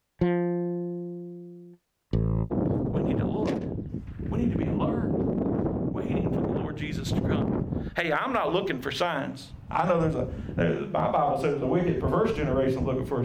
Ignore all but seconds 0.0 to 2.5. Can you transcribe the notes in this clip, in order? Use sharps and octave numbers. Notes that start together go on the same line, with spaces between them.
F3
A1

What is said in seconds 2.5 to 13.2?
We need to look. We need to be alert, waiting for the Lord Jesus to come. Hey, I'm not looking for signs. I know there's a, there's, my Bible says the wicked, perverse generation looking for a